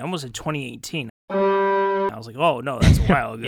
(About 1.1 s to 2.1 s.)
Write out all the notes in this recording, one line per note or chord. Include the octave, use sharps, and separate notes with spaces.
G3